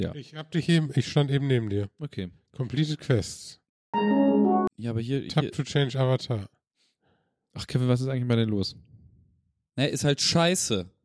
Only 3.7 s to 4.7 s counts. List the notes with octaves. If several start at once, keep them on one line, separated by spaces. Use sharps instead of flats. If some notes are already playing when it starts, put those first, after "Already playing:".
G#3 A#5
C#4
G#3
F#4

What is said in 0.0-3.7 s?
Ja. ich hab dich eben, ich stand eben neben dir. Okay. Completed Quests.